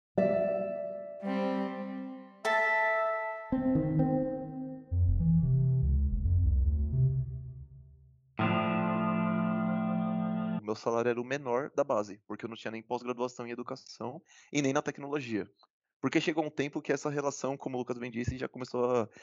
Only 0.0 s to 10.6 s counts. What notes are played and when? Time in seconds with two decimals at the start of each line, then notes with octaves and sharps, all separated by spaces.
0.18 D5 E5
1.23 G3 C4
2.45 A4 E5 A5
3.52 C4
3.75 D#3
3.99 C4
4.91 F2
5.07 F1
5.19 E3
5.42 C3
5.82 C#2
6.11 F#1
6.24 F2
6.43 C2
6.64 D2
6.92 C3
8.39 A2 F3 D4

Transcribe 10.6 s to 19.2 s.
Meu salário era o menor da base, porque eu não tinha nem pós-graduação em educação e nem na tecnologia. Porque chegou um tempo que essa relação, como o Lucas bem disse, já começou a